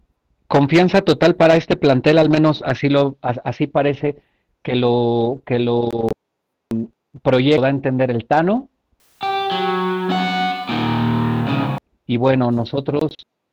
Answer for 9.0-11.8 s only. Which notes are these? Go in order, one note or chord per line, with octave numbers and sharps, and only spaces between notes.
G4
F#3
C#4 F#5
A#2 D#3
C2 C#3